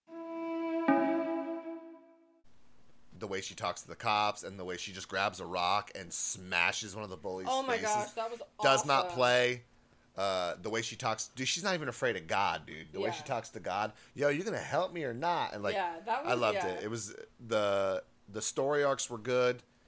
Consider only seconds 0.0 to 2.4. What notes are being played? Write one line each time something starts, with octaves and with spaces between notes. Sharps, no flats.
E4
C#4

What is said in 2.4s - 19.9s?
the way she talks to the cops and the way she just grabs a rock and smashes one of the bullies. Oh my faces. gosh, that was does not play. Uh, the way she talks, dude, she's not even afraid of God, dude. The way she talks to God, yo, you're gonna help me or not? And like, Yeah, that was- I loved yeah. it. It was the the story arcs were good.